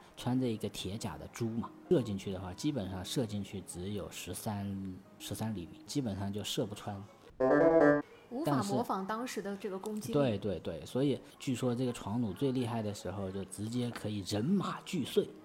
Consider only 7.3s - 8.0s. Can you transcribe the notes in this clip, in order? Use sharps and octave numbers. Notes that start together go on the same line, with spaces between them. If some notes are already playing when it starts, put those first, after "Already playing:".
C3
D3
E3
E3
D3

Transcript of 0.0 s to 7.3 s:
穿着一个铁甲的猪嘛，射进去的话，基本上射进去只有十三十三厘米，基本上就射不穿。